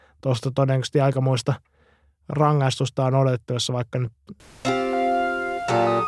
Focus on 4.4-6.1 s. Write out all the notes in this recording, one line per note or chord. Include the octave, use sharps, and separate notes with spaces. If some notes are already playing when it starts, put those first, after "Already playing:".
C4 F4 G4
F5
A#2 F#3 G4 A4
D#6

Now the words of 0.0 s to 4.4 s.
tuosta todennäköisesti aikamoista rangaistusta on odotettavassa, vaikka nyt